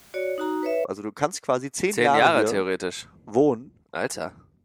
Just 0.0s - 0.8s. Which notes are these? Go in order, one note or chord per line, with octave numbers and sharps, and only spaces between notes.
F#4 C#5 D5
D#4 F#4 A#5
B4 C#5 E5